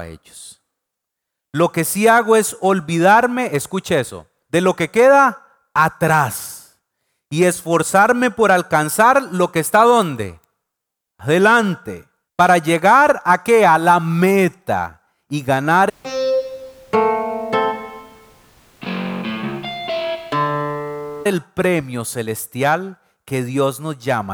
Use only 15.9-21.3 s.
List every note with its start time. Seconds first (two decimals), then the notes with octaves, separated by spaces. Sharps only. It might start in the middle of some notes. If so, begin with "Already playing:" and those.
16.05 C4
16.93 A3 A#3
17.53 C4 A4
18.83 C#3 F#3
19.25 A2
19.44 C#2
19.65 F5
19.88 F4 E5
20.32 D3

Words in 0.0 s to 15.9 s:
a ellos. Lo que sí hago es olvidarme, escuche eso, de lo que queda atrás y esforzarme por alcanzar lo que está donde? Adelante para llegar a qué? A la meta y ganar